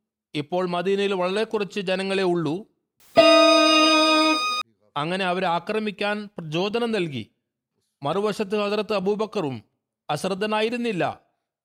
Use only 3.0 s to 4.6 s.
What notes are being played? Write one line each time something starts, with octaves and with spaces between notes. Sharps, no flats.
D#4 E5 D#6